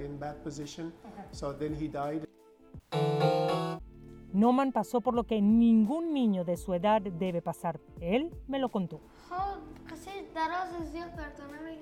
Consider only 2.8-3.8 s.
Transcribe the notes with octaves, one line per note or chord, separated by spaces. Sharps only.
D3 E3
D#3 F3
E3 F#3